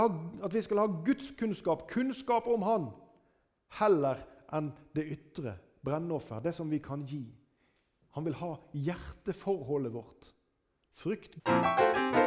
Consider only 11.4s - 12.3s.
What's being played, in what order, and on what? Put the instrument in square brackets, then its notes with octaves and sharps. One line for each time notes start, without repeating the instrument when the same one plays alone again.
[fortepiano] F2 A#2 F3 E4 C5 A#5
E5 G5 C#6
A3 F4 F#4 C5 G5
C4 G4 G#5
B3 D#4 F4 A4 A#4 C5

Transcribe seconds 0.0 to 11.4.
ha, at vi skal ha Guds kunnskap, om Han, heller enn det ytre brennoffer, det som vi kan gi. Han vil ha hjerteforholdet vårt. Frykt